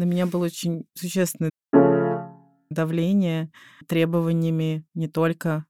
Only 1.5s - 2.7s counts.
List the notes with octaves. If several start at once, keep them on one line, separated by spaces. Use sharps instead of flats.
C#3 F3 A3 C#4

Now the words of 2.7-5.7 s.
давление требованиями не только